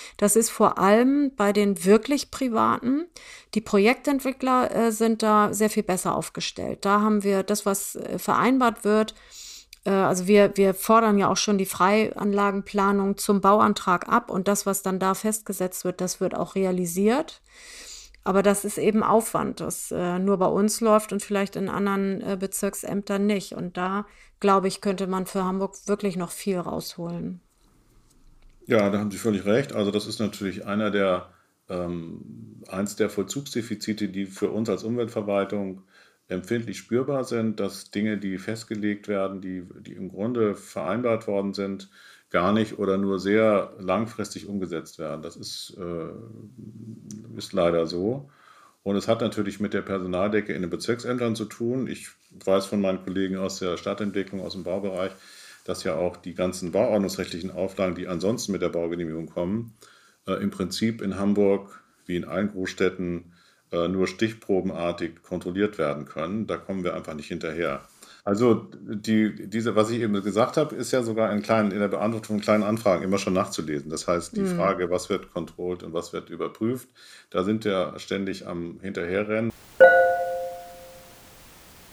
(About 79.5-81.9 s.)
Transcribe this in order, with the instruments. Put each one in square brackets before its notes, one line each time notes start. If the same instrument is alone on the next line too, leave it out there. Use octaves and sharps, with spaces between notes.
[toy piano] C5 F5